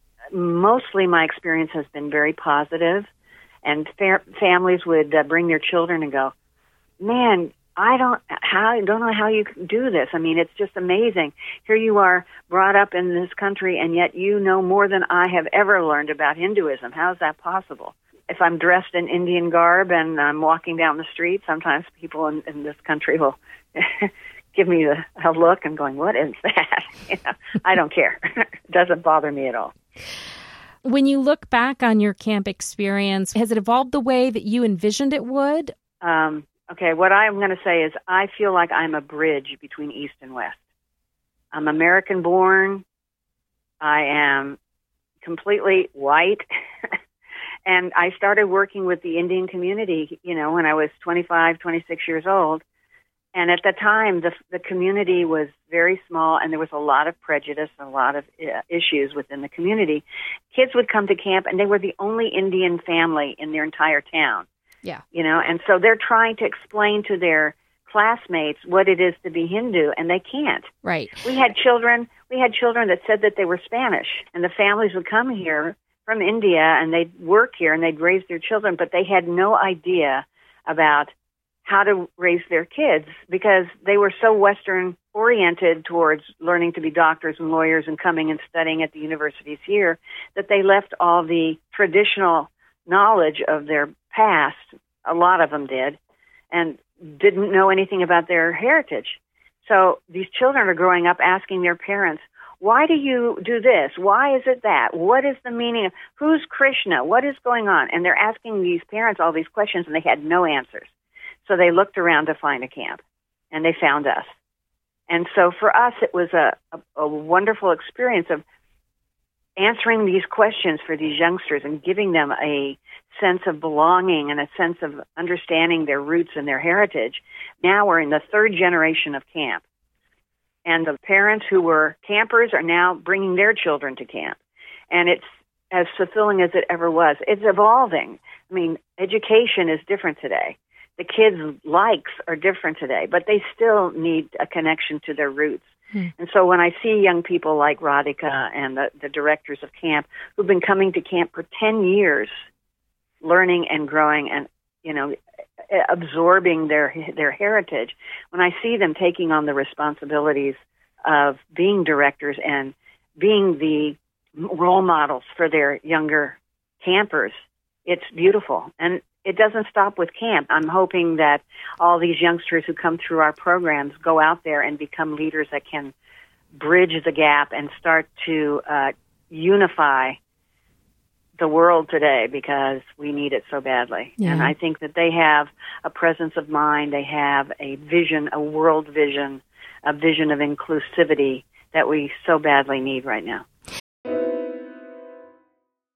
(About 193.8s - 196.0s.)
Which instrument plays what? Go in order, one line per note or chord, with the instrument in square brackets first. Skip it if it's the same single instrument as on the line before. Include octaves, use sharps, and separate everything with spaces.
[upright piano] B3 C4 D#4 E4 F#4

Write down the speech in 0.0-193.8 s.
mostly my experience has been very positive, and fa- families would uh, bring their children and go, "Man, I don't how don't know how you do this. I mean, it's just amazing. Here you are, brought up in this country, and yet you know more than I have ever learned about Hinduism. How's that possible? If I'm dressed in Indian garb and I'm walking down the street, sometimes people in, in this country will give me a, a look and going, "What is that?" you know, I don't care. it doesn't bother me at all. When you look back on your camp experience, has it evolved the way that you envisioned it would? Um, okay, what I'm going to say is I feel like I'm a bridge between East and West. I'm American born. I am completely white. And I started working with the Indian community, you know, when I was 25, 26 years old. And at the time, the the community was very small, and there was a lot of prejudice, and a lot of uh, issues within the community. Kids would come to camp, and they were the only Indian family in their entire town. Yeah, you know, and so they're trying to explain to their classmates what it is to be Hindu, and they can't. Right. We had children. We had children that said that they were Spanish, and the families would come here from India, and they'd work here, and they'd raise their children, but they had no idea about how to raise their kids because they were so Western oriented towards learning to be doctors and lawyers and coming and studying at the universities here that they left all the traditional knowledge of their past. A lot of them did and didn't know anything about their heritage. So these children are growing up asking their parents, why do you do this? Why is it that? What is the meaning of who's Krishna? What is going on? And they're asking these parents all these questions and they had no answers. So they looked around to find a camp, and they found us. And so for us, it was a, a, a wonderful experience of answering these questions for these youngsters and giving them a sense of belonging and a sense of understanding their roots and their heritage. Now we're in the third generation of camp. And the parents who were campers are now bringing their children to camp. And it's as fulfilling as it ever was. It's evolving. I mean, education is different today the kids' likes are different today, but they still need a connection to their roots. Hmm. And so when I see young people like Radhika and the, the directors of camp who've been coming to camp for 10 years, learning and growing and, you know, absorbing their, their heritage, when I see them taking on the responsibilities of being directors and being the role models for their younger campers, it's beautiful. And it doesn't stop with camp. I'm hoping that all these youngsters who come through our programs go out there and become leaders that can bridge the gap and start to uh, unify the world today because we need it so badly. Yeah. And I think that they have a presence of mind, they have a vision, a world vision, a vision of inclusivity that we so badly need right now.